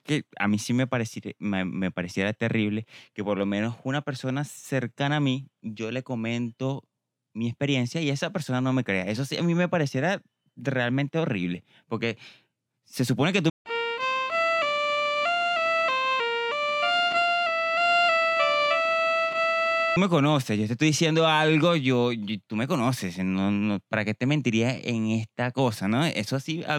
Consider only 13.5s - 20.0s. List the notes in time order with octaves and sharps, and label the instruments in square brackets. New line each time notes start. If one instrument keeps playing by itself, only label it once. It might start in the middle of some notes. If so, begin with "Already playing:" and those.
[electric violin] A#4
C5
E5
D5
F5
E5
C5
A#4
D5
F5
F5
E5
F5
E5
D5
E5
E5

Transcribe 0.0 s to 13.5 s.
que a mí sí me pareciera, me, me pareciera terrible que por lo menos una persona cercana a mí, yo le comento mi experiencia y esa persona no me crea. Eso sí, a mí me pareciera realmente horrible, porque se supone que tú